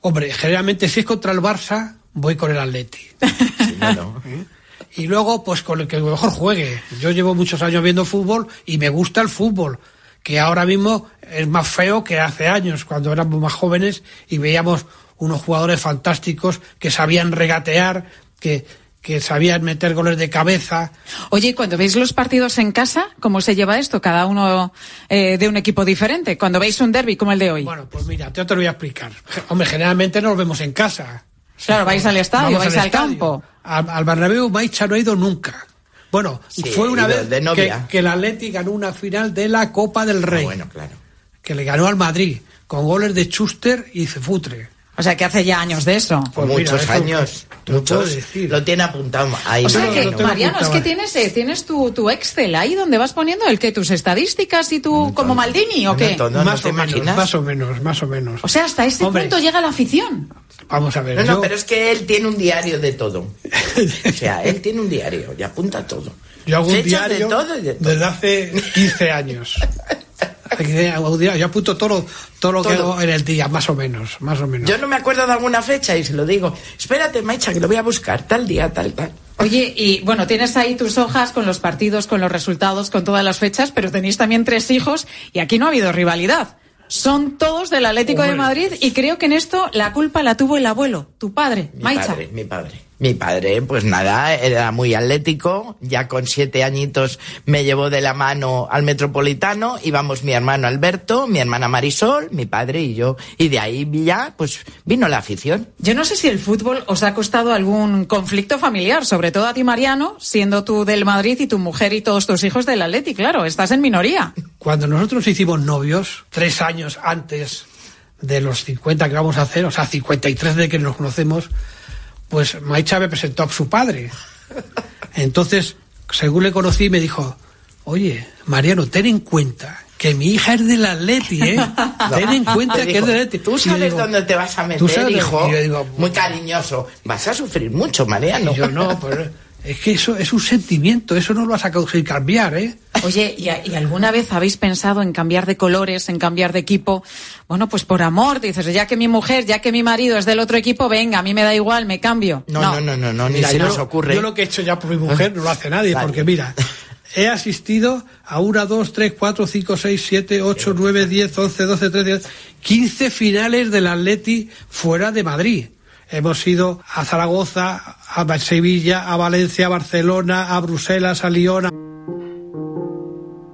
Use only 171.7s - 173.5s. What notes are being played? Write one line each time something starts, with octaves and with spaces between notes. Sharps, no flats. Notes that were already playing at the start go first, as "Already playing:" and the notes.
Already playing: D#3
F3
D#3
F3